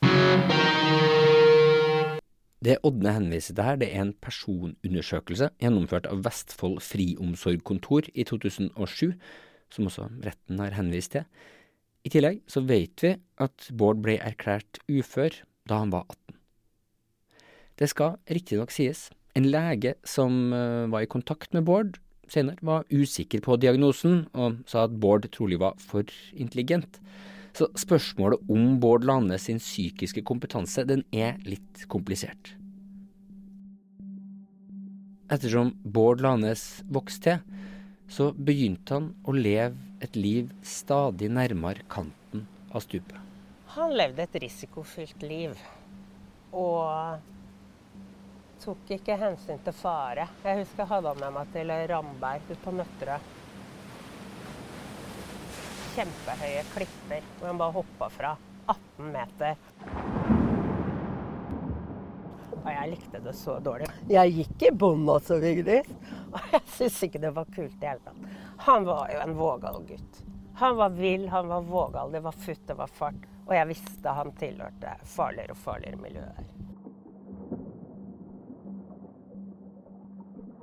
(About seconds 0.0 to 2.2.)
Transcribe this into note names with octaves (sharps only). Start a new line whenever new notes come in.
C#3 F#3
A#4 G5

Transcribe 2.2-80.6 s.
Det Ådne henviser til her, det er en personundersøkelse gjennomført av Vestfold friomsorgkontor i 2007, som også retten har henvist til. I tillegg så vet vi at Bård ble erklært ufør da han var 18. Det skal riktignok sies, en lege som eh, var i kontakt med Bård senere, var usikker på diagnosen, og sa at Bård trolig var for intelligent. Så spørsmålet om Bård Lane sin psykiske kompetanse, den er litt komplisert. Ettersom Bård Lanes vokste til, så begynte han å leve et liv stadig nærmere kanten av stupet. Han levde et risikofylt liv. Og tok ikke hensyn til fare. Jeg husker jeg hadde han med meg til Ramberg ute på Nøtterøy kjempehøye klipper hvor han bare hoppa fra 18 meter. Og jeg likte det så dårlig. Jeg gikk i bånn også, Vigdis. Og jeg syntes ikke det var kult i hele tatt. Han var jo en vågal gutt. Han var vill, han var vågal. Det var futt, det var fart. Og jeg visste han tilhørte farligere og farligere miljøer.